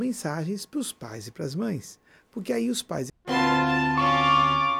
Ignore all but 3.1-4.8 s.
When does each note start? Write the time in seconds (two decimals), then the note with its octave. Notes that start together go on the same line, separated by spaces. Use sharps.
3.28 D2 C4 F4 B4 A5 C6
3.67 A5
3.98 C#4 F4 C#6 D6